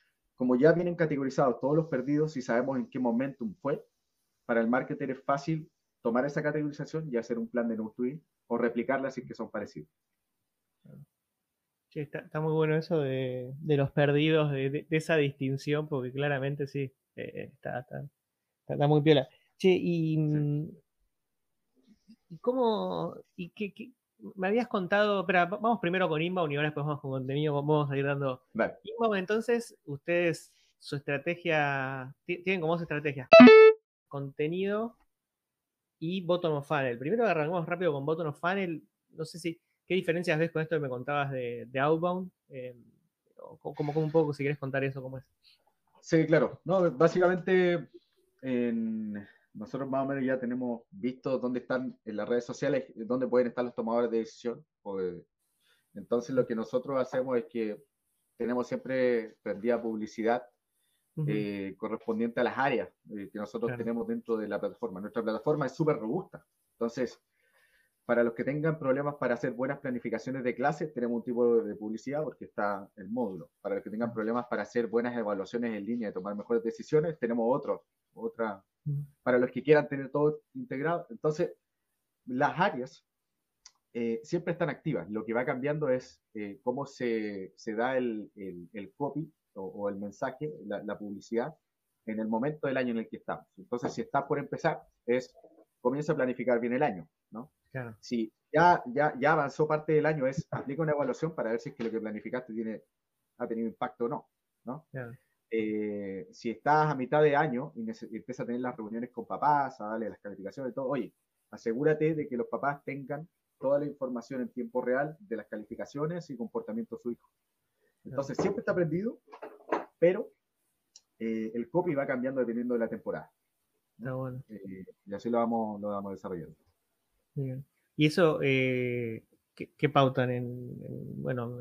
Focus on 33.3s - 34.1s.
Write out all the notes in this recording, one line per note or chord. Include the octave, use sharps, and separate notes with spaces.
E5
B3
A4